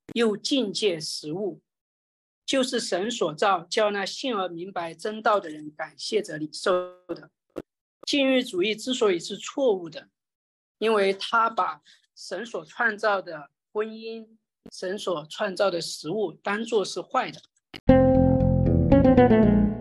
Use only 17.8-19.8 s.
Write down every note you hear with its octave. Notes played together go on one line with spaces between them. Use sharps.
F1 C4
F1
F1
E2
A#1 C#4
C4
A#2 B3
A3
A#1 G#3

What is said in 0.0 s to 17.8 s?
又禁戒食物，就是神所造，叫那信而明白真道的人感谢着领受的。禁欲主义之所以是错误的，因为他把神所创造的婚姻、神所创造的食物当做是坏的。